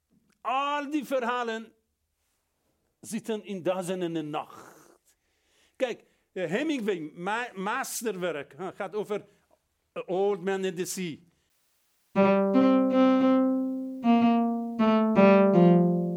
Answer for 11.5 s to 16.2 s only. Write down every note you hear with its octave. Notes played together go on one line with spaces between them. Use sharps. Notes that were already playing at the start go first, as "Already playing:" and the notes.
G3
C4
C4
A#3
A3
G3
F3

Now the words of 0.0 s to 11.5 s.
al die verhalen zitten in duizenden en nacht. Kijk, eh, Hemingway, ma masterwerk, gaat over A Old Man in the Sea.